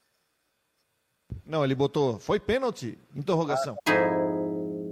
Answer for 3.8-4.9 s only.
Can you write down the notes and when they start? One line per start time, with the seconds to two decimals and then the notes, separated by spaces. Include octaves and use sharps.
3.86 F2 G#2 D#4 E4 G#4 E5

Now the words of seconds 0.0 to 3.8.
Não, ele botou. Foi pênalti? Interrogação.